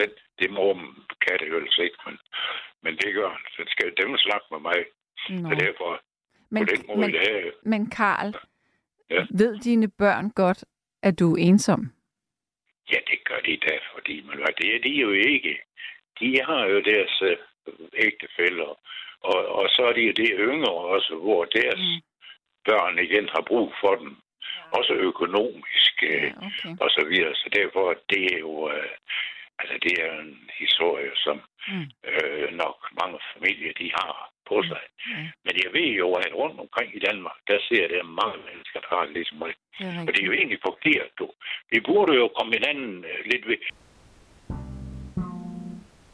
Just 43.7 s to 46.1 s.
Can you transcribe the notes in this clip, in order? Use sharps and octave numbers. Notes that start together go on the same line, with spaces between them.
C2 B2 D3
F3 F#3 G#3 A#3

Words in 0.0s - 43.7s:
Den, det må katte jo ellers ikke, men, men det gør den. Den skal dem snakke med mig, Nå. så derfor men, på den måde, men, det er, men Karl, Ja. ved dine børn godt, at du er ensom? ja, det gør de da, fordi man, det er de jo ikke. De har jo deres øh, ægtefælder, og, og så er de jo det yngre også, hvor deres Mm. Børn igen har brug for dem. Også økonomisk. Øh, Ja, okay. og så videre. Så derfor, det er jo, øh, altså det er en historie, som Mm. øh, nok mange familier, de har på sig. Ja, Men jeg ved jo, at rundt omkring i Danmark, der ser det mange mennesker, der har det ligesom mig. det er Og det er jo egentlig forkert, du. Vi burde jo komme hinanden øh, lidt ved.